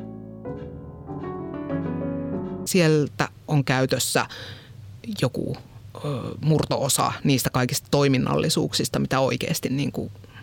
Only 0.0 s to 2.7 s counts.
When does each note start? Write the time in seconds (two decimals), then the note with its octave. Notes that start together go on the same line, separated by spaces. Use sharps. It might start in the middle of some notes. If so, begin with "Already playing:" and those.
Already playing: A1 A2 F#3 C#5
0.45 E1 D2 C#3 B4
1.07 F#1 F#2 D3 G4
1.23 F#4
1.39 E4
1.54 D4
1.70 F#1 F#2 E3 C#4
1.86 B3
2.01 C#4
2.32 G1 G2 F#3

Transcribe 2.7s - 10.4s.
sieltä on käytössä joku murtoosa niistä kaikista toiminnallisuuksista, mitä oikeasti niin kuin,